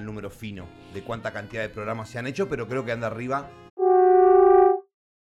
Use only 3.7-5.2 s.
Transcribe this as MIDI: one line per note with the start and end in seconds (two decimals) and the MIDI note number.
3.80 4.73 66
3.80 4.73 67